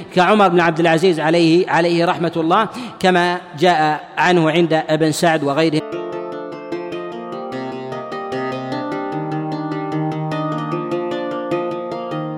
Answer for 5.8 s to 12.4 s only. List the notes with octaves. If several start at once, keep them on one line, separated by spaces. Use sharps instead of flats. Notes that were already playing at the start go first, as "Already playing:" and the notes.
Already playing: A3 D4 D#5 F5
F3 A#4
F3 A4
D4
A3 C5
F3 C5
F3 D#5
A#3 D#5
G3
C3
C3
A#3 D#5
G3 D#5
C3 D#5
C3 D#5
D4
G3
D#3
D#3
D4
G3
D#3
D#3
D4 D#5
A#3
D#5
F3
F3
D4 D5
A#3
F3 D#5
F3
A#3 F5
D#3 D#5